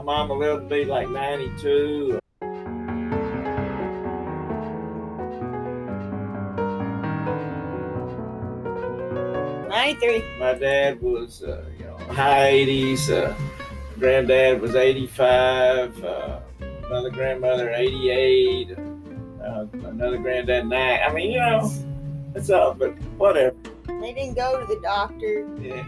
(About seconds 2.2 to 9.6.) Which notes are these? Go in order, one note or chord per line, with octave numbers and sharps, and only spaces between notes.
F#3 G#4
D#2
D#2
C2 A4
C3
G#4
C2
F#3
E2
D#3
A3
E3
A3
B3 F#4
B2
G#4
B3
G2
G#1
G2
G2 A#4
A1
D#3
D3 B4
F2
F#3
B1
A3
B1
F#3 A#4
A#4
B4
B2
C5
B2
C#5
D3 C#5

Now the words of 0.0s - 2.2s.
mama lived to be like 92.